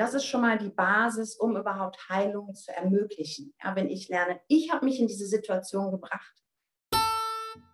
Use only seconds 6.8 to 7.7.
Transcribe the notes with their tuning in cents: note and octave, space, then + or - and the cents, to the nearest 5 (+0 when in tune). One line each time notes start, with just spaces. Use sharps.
A4 +20